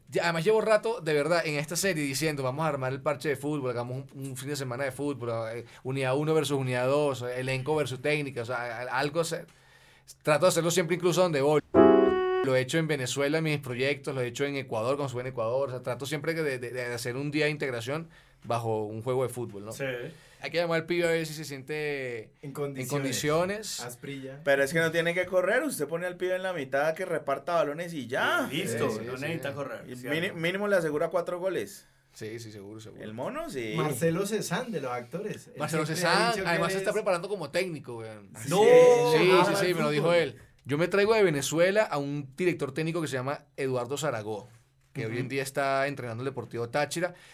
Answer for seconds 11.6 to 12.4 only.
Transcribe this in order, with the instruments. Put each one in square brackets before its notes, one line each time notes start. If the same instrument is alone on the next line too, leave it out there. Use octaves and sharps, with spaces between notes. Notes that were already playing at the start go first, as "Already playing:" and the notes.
[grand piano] G3 C4 E4 G#4 [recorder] F#4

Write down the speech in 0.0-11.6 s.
Además llevo rato, de verdad, en esta serie diciendo, vamos a armar el parche de fútbol, hagamos un, un fin de semana de fútbol, eh, unidad 1 versus unidad 2, elenco versus técnica, o sea, algo... Se, trato de hacerlo siempre incluso donde voy.